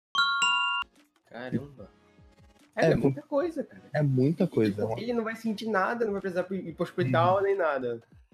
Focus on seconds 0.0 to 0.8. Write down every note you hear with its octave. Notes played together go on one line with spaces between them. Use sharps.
C#6 F6
B5 F7